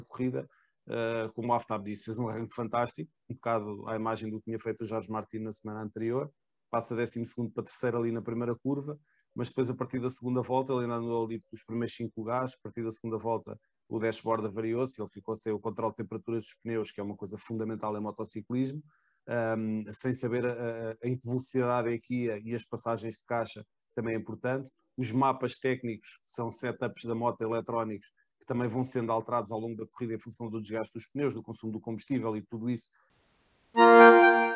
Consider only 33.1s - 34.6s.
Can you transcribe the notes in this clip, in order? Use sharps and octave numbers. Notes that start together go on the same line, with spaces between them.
A#3 F4 A#5
G5
G5